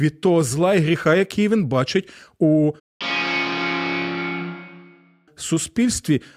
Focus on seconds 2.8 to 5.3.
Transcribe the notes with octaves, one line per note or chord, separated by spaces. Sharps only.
F3 C#4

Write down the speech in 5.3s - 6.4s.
суспільстві